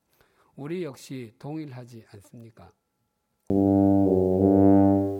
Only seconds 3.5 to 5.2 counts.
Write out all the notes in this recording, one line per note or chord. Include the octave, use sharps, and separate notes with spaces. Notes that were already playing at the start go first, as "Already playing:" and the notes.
Already playing: G2
F#2
G2